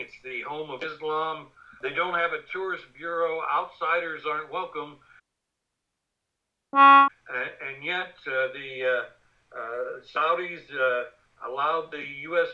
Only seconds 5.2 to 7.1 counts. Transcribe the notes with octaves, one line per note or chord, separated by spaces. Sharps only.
C#4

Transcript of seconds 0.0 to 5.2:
It's the home of Islam. They don't have a tourist bureau. Outsiders aren't welcome,